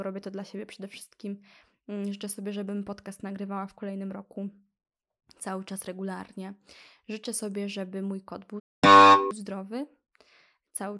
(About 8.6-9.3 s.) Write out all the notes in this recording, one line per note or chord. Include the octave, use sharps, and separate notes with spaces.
G2